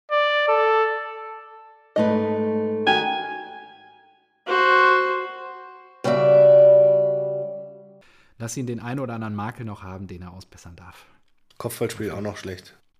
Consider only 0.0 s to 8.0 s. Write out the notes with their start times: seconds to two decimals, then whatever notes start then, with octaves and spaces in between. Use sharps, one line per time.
0.11 D5
0.48 A4
1.96 G#2 A3 B4 D#5
2.86 D#3 F#4 G4 G#5
4.47 F#4 C5
6.04 C#3 G3 F#4 D5 E5